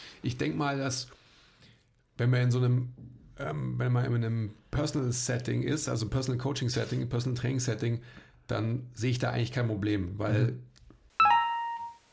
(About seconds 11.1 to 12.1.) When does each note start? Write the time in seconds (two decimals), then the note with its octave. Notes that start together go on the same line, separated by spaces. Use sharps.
11.20 E6
11.25 G#5
11.31 A#5